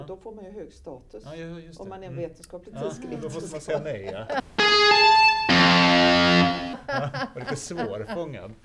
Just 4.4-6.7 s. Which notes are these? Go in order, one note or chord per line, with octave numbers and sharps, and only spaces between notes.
G#4
A5
F2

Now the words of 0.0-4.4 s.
Och då får man ju hög status ja, om man är en mm. vetenskaplig mm. tidskrift. då måste man säga nej, ja.